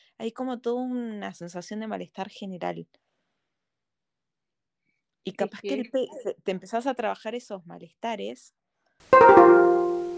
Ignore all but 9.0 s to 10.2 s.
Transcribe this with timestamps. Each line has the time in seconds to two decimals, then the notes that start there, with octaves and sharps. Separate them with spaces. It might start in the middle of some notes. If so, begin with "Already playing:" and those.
9.13 C5
9.21 A#4
9.29 G4
9.37 F4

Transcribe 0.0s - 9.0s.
hay como toda una sensación de malestar general. Y capaz que, te empezás a trabajar esos malestares